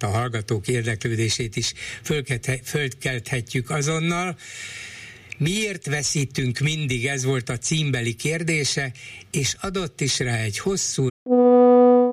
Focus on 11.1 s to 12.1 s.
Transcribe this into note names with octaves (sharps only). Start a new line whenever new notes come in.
B3